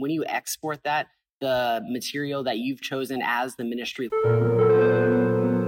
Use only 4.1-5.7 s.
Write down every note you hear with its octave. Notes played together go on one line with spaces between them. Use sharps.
A4
A#2 A#4
F#3 B3
A#2 A4
C5
F#3 B3
C5
A#2 B4
F#3 B3
A#2
F#3 B3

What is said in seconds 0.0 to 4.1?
when you export that, the material that you've chosen as the ministry